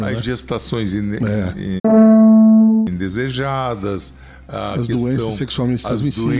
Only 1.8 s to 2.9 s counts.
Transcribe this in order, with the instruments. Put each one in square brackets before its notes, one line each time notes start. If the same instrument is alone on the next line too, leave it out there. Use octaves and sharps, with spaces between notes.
[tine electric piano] A3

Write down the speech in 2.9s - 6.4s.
indesejadas, as questão, doenças sexualmente transmissíveis.